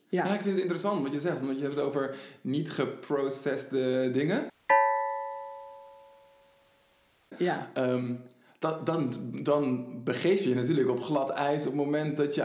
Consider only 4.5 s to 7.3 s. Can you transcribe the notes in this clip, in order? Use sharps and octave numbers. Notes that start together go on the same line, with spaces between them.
C#5 A5 B5 A6 B6